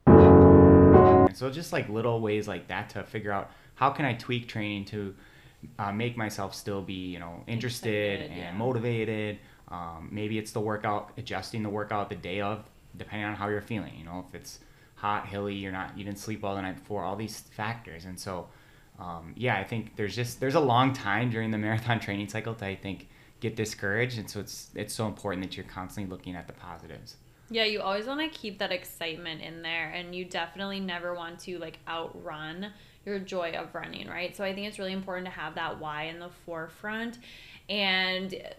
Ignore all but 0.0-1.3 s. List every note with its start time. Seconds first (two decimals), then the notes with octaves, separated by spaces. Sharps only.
0.07 F#1 E2 C#3 F#3 A3
0.93 G#2 G#3 C#4 F#4